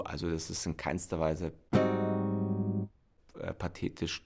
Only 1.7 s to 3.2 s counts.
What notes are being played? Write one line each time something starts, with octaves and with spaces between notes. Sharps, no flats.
G#2 F#3 G3 C4 D#4 F#4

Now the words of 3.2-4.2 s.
äh, pathetisch.